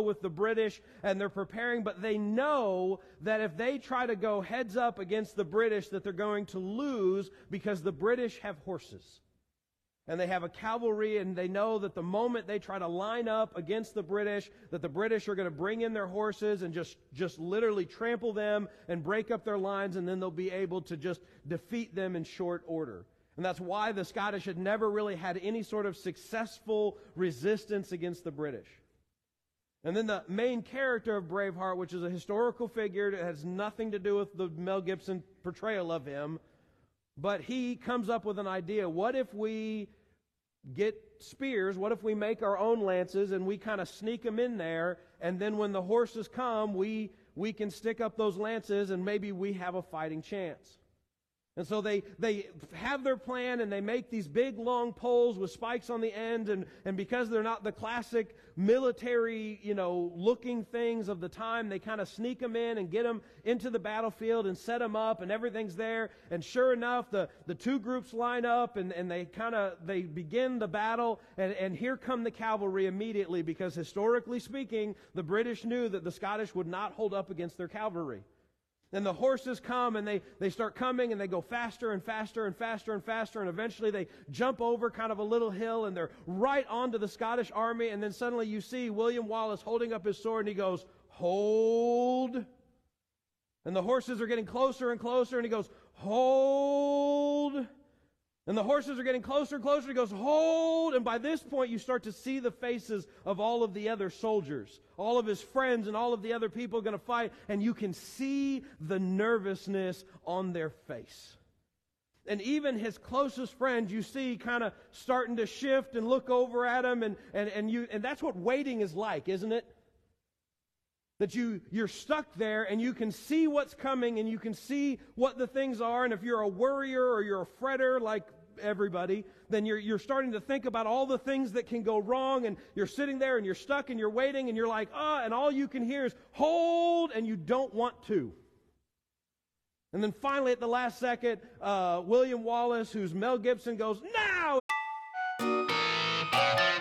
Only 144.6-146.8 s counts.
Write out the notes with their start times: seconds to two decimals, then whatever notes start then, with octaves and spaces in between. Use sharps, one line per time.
144.69 A5 D6 B6
145.13 F#5
145.39 A#3 D4 F#4 D#6
145.69 E3 A4 A#4
146.33 B2 C#5 E5 F#5 G5 D6
146.58 F3 A6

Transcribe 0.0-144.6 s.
with the British, and they're preparing, but they know that if they try to go heads up against the British, that they're going to lose because the British have horses. And they have a cavalry, and they know that the moment they try to line up against the British, that the British are going to bring in their horses and just, just literally trample them and break up their lines, and then they'll be able to just defeat them in short order. And that's why the Scottish had never really had any sort of successful resistance against the British. And then the main character of Braveheart, which is a historical figure, it has nothing to do with the Mel Gibson portrayal of him, but he comes up with an idea. What if we get spears? What if we make our own lances and we kind of sneak them in there, and then when the horses come, we, we can stick up those lances and maybe we have a fighting chance. And so they, they have their plan and they make these big long poles with spikes on the end and, and because they're not the classic military, you know, looking things of the time, they kind of sneak them in and get them into the battlefield and set them up and everything's there. And sure enough, the, the two groups line up and, and they kind of, they begin the battle and, and here come the cavalry immediately because historically speaking, the British knew that the Scottish would not hold up against their cavalry. And the horses come and they, they start coming and they go faster and faster and faster and faster and eventually they jump over kind of a little hill and they're right onto the Scottish army and then suddenly you see William Wallace holding up his sword and he goes, hold. And the horses are getting closer and closer and he goes, hold. And the horses are getting closer and closer. He goes, hold. And by this point, you start to see the faces of all of the other soldiers, all of his friends and all of the other people going to fight. And you can see the nervousness on their face. And even his closest friends, you see kind of starting to shift and look over at him. And, and, and, you, and that's what waiting is like, isn't it? That you, you're stuck there and you can see what's coming and you can see what the things are. And if you're a worrier or you're a fretter like everybody, then you're, you're starting to think about all the things that can go wrong, and you're sitting there and you're stuck and you're waiting, and you're like, ah, and all you can hear is hold, and you don't want to. And then finally, at the last second, uh, William Wallace, who's Mel Gibson, goes, now!